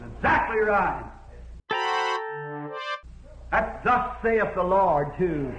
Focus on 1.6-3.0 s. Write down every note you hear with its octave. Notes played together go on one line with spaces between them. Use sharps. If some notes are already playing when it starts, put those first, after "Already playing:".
F#4 A4 C5 G5 A#5 B5
D3
C5 D5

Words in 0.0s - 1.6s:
Exactly right.